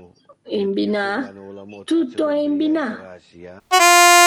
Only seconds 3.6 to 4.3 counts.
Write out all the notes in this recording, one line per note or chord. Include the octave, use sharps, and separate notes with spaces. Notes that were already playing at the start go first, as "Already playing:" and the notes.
F#4
F4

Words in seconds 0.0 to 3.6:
in Bina, tutto è in Bina.